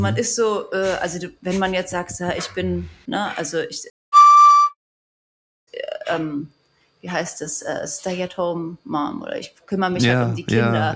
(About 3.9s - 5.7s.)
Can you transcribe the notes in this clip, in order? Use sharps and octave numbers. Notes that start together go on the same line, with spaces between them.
D6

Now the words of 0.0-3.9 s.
man ist so, äh, also wenn man jetzt sagt, ja, ich bin, ne, also ich,